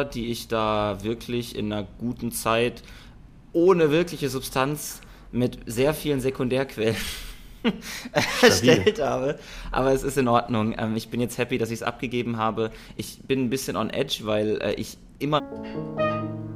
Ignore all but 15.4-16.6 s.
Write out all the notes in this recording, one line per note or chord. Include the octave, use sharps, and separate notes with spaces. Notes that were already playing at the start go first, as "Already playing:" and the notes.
Already playing: C#4
A3
D#3
A2 D#5
D#4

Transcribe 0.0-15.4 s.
die ich da wirklich in einer guten Zeit ohne wirkliche Substanz mit sehr vielen Sekundärquellen erstellt habe. Aber es ist in Ordnung. Ähm, ich bin jetzt happy, dass ich es abgegeben habe. Ich bin ein bisschen on edge, weil äh, ich immer